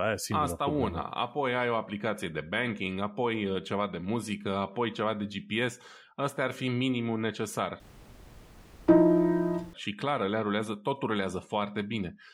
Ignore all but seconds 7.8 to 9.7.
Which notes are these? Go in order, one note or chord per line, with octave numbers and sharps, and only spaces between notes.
F3 D#4 E4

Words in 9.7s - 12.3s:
Și clar, le rulează, totul rulează foarte bine.